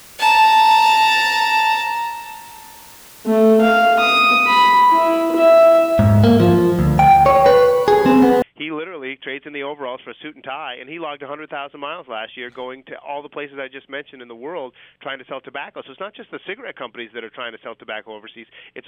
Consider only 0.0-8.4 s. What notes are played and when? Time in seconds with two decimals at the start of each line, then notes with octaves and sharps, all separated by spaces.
0.19 A5 A#5
3.26 A3
3.61 F5
4.00 D#6
4.47 B5
4.92 E4
5.36 E5
5.99 G#2
6.24 A#3
6.40 F3
6.79 D2
6.99 G5
7.26 C#5
7.46 B4
7.88 G#4
8.06 C4
8.22 B3